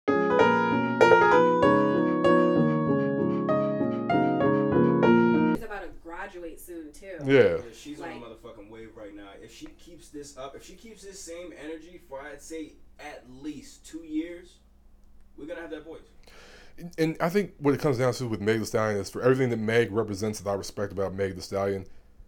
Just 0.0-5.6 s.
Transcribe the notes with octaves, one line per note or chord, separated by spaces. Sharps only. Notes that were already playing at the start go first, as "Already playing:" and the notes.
F3 G#3 C#4 G#4
B4
A#2 F3 A#3 C#4 A#4
B2 A#3 C#4
A#2 F3 A#3 A#4
A#4
G#4
F3 B3 D#4 B4
C#3 G#3 D#4 C#5
F3 B3 D#4
F3 B3 D#4 C#5
D#3 A#3 D#4
C#3 G#3 C#4
C#3 F3 G#3 D#4
C#3 G#3 D#4 D#5
A#2 G#3 C#4
C#3 F#3 B3 D#4 F5
C#3 G#3 D#4 C#5
C#3 F3 A#3 B4
A#2 F3 A#3 A#4
F3 A#3 D#4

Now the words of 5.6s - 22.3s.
She's about to graduate soon too. yeah Yeah, she's on Like- a motherfucking wave right now. If she keeps this up, if she keeps this same energy for I'd say at least two years, we're gonna have that voice. and I think what it comes down to with Meg Thee Stallion is for everything that Meg represents that I respect about Meg Thee Stallion,